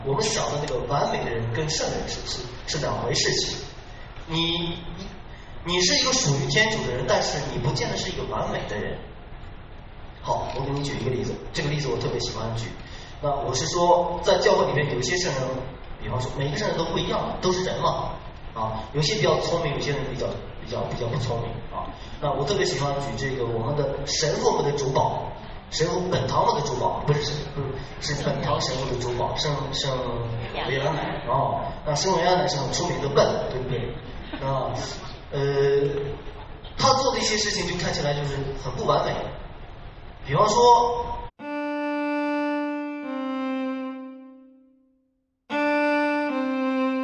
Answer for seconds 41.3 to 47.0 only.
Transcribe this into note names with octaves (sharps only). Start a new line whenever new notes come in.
D4
C4
D4
C4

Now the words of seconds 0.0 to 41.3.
我们想的那个完美的人跟圣人是是是两回事情。你你是一个属于天主的人，但是你不见得是一个完美的人。好，我给你举一个例子，这个例子我特别喜欢举。那我是说，在教会里面有些圣人，比方说每个圣人都不一样，都是人嘛。啊，有些比较聪明，有些人比较比较比较不聪明啊。那我特别喜欢举这个我们的神父们的主保，神父本堂们的主保，不是，不是是本堂神父的主保，圣圣维安奶啊。那圣维安奶是很出名的笨，对不对？啊，呃，他做的一些事情就看起来就是很不完美。比方说，